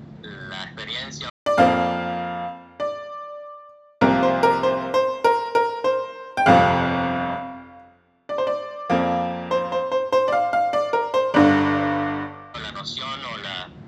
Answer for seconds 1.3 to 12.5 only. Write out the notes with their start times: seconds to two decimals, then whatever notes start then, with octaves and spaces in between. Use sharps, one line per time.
1.46 D5
1.57 F2 F3 A#3 F5
2.80 D5
4.01 C2 C3 F3 A#3 A#4
4.23 C5
4.43 A#4
4.63 C5
4.94 C5
5.24 A#4
5.55 A#4
5.84 C5
6.37 G5
6.46 G1 F2 C3 F3 F5
8.29 D5
8.38 C5
8.47 D5
8.90 F2 F3 A#3
9.51 C5
9.72 C5
9.92 C5
10.12 C5
10.28 D5
10.32 F5
10.53 F5
10.73 D5
10.93 A#4
11.14 C5
11.34 G1 G2 D3 D5